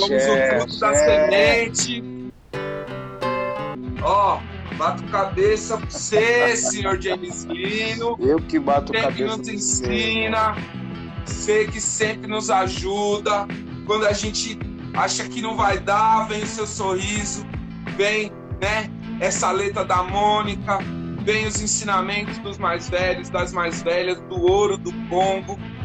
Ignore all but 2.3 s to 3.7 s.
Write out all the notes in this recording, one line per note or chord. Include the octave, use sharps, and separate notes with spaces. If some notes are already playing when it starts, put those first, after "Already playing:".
D3 G3 B4
C3 G3
B2 G3 C5
D3 G#3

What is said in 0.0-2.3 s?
Somos o fruto da semente.